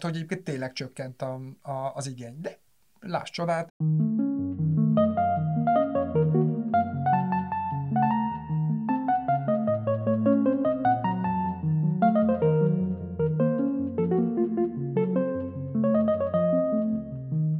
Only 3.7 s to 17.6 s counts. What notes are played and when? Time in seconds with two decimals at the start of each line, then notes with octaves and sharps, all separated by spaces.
3.80 D#3
4.00 A3
4.19 C#4
4.39 F#2
4.58 D#3
4.77 A3
4.97 F#2 D#5
5.17 F#2 F5
5.36 D#3
5.56 A#3
5.67 F5
5.76 C#4 D#5
5.95 F2 C#5
6.15 D#3 A#4
6.34 A#3 F#4
6.54 A3
6.73 F#2 F5
6.93 C#3
7.06 F#5
7.13 F#3 A5
7.32 F2 A5
7.52 F2 A5
7.71 C#3
7.91 A3 F#5
8.02 A5
8.11 D#2 A#5
8.31 D#2
8.49 D#3
8.69 A3
8.89 C4 A5
9.08 C#2 F#5
9.28 C#3 F5
9.47 A3 D#5
9.67 A2 D#5
9.87 A2 C#5
10.07 A3 C#5
10.26 C#4 C#5
10.46 C4 C5
10.65 C2 D#5
10.85 A#2 F#5
11.04 F#3 A#5
11.24 F2 A5
11.44 F2
11.63 D#3
11.83 F#3
12.02 A3 F5
12.15 D#5
12.22 F2
12.29 C5
12.42 D#3 A#4
12.61 F#3
12.81 F2
13.00 F2
13.19 D#3 A#4
13.40 A#3 C5
13.59 C#4
13.79 F#2
13.98 F3 A4
14.11 F#4
14.18 A#3
14.37 A3 F4
14.57 D#2 F4
14.77 C#3
14.96 F#3 A4
15.15 C4 C5
15.35 F#2
15.55 C#3
15.75 A3
15.84 C#5
15.94 F#2 D#5
16.08 D#5
16.14 F#2
16.21 C#5
16.33 F3 D#5
16.53 C4
16.72 A3
16.93 C#2
17.12 C3
17.32 D#3